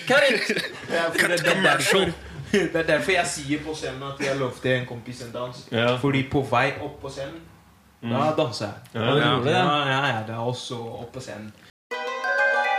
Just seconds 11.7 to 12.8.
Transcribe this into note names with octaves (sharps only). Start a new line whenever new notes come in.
B4 D#5 G5
C5
C#5 F#5 G6
D#5 G#5 D6 F#6 G6 C7
B4 D5 G#5
G5 B6 D#7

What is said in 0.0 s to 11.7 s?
Karit!» Ja, for det, det, er derfor, det er derfor jeg sier på scenen at jeg lovte en kompis en dans. Ja. Fordi på vei opp på scenen, da danser jeg. Ja, ja, det? ja, ja, ja, det er også opp på scenen.